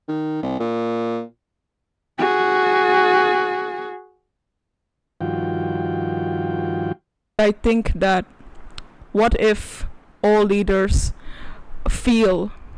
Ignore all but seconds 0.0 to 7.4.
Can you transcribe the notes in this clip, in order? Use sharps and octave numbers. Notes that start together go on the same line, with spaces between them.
D#3
C2
A#2
F#4 G#4
G2 D#3 F3 F4 F#4 G5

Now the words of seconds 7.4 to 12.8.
I think that what if all leaders feel